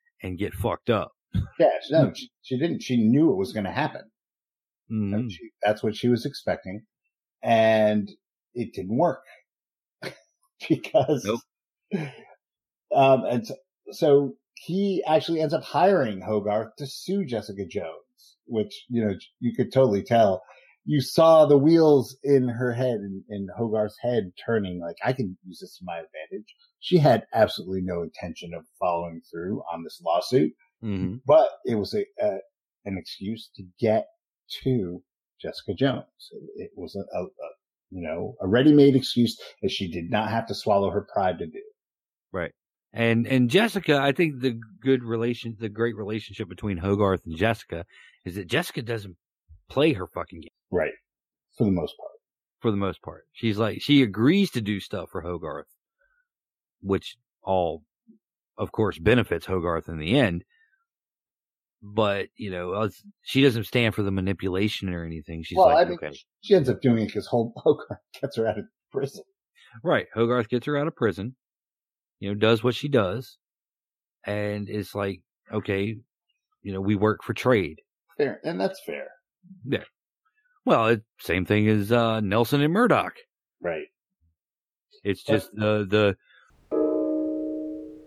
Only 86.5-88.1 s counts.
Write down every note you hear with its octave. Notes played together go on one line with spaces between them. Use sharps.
D#4 F#4 A4 A#4 C#5 D#5